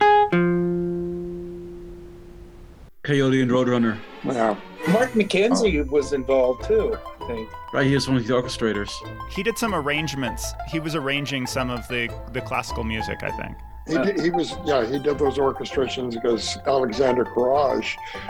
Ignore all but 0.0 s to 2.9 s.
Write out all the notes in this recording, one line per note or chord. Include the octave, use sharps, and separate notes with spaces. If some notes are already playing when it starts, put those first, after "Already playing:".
G#4
F3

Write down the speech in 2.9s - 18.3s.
Coyote and Roadrunner. Yeah. Mark McKenzie was involved too, I think. Right, he is one of the orchestrators. He did some arrangements. He was arranging some of the the classical music, I think. He, did, he was yeah he did those orchestrations because Alexander Courage,